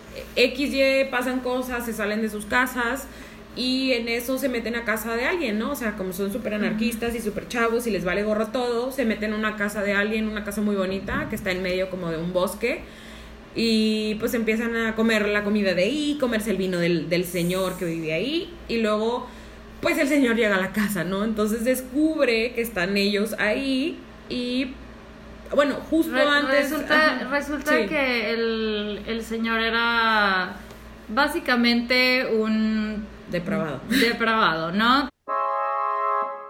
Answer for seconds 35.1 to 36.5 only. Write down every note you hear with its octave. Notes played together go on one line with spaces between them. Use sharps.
G#4 C#5 D#5 E5 C6 E6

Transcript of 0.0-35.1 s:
XY pasan cosas, se salen de sus casas y en eso se meten a casa de alguien, ¿no? O sea, como son súper anarquistas y súper chavos y les vale gorro todo, se meten a una casa de alguien, una casa muy bonita que está en medio como de un bosque y pues empiezan a comer la comida de ahí, comerse el vino del, del señor que vive ahí y luego pues el señor llega a la casa, ¿no? Entonces descubre que están ellos ahí y bueno, justo Re- antes... resulta, ajá, resulta sí. que el, el señor era básicamente un Depravado. depravado, ¿no?